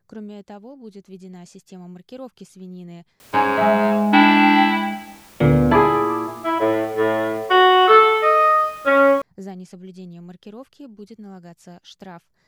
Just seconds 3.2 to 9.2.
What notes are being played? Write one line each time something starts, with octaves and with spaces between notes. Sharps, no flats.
G#2 C#4
G#3 E5
D4 E4 G5
D2 A#2 D3 B3
E4 G#4 A5 D6
E4
A2
A2
F#4
A4
D#5
C#4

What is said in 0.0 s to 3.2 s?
Кроме того, будет введена система маркировки свинины.